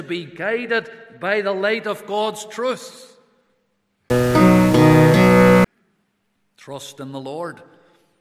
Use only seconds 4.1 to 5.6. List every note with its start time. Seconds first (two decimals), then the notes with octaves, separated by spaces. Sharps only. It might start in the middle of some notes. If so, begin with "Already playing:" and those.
Already playing: B2 B3
4.35 F#3 D#4
4.74 B2 D#3
5.14 B2 F#3